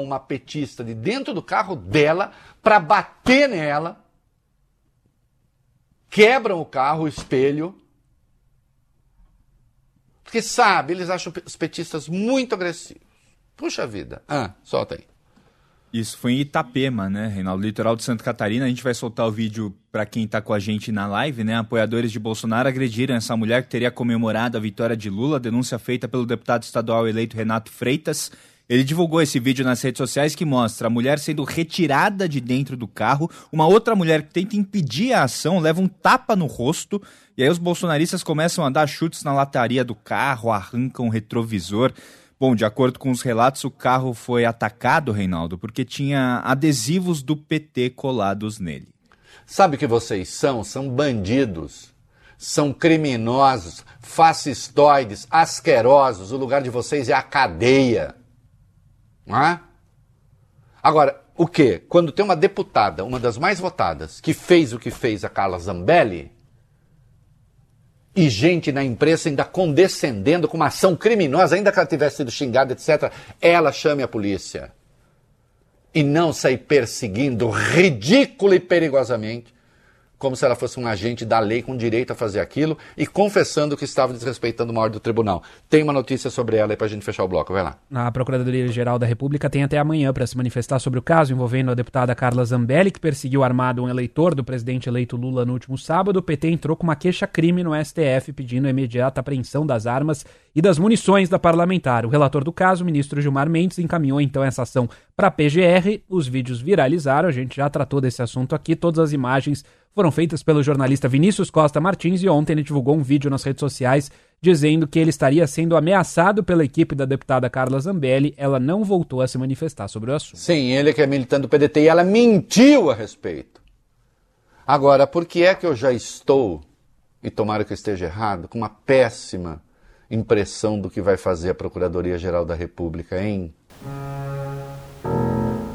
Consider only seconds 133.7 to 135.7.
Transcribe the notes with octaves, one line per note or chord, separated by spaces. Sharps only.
C#3
E1 A1